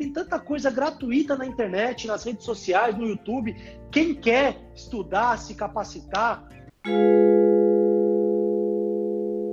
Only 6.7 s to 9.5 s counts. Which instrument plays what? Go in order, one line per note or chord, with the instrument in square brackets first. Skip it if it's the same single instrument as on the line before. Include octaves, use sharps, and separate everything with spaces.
[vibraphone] G#3 F4 G#4 B4 F5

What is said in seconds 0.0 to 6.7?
Tem tanta coisa gratuita na internet, nas redes sociais, no YouTube. Quem quer estudar, se capacitar,